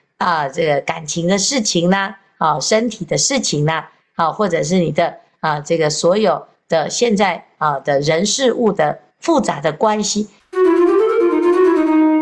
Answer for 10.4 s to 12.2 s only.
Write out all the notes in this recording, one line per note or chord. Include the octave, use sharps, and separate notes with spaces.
F#4
E4
F4
G4
A4
A#4
F4
D#4
F4
F#4
E4
D#4
D#4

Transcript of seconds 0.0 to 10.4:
啊，这个感情的事情呢，啊，身体的事情呢，啊，或者是你的啊，这个所有的现在啊的人事物的复杂的关系。